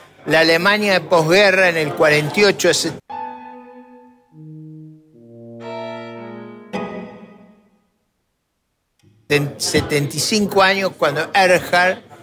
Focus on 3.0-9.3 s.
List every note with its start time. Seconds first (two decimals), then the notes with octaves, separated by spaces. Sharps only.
3.10 B3 G#5 A5
4.33 D#3
5.14 A#2
5.60 A#4 E5 A5
6.15 G#3
6.74 B1 G#3 A3 B5 D#6